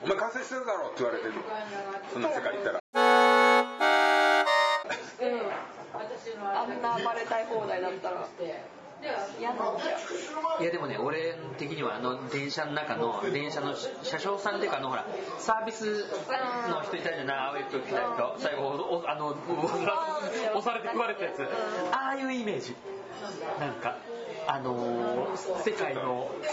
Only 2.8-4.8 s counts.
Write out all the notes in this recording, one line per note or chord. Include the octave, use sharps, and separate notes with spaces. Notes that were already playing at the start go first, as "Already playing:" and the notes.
B3 A4 C#5 F#5 G#5
D#4 G4 F5 F#5 G#5
D5 D#5 A#5 C6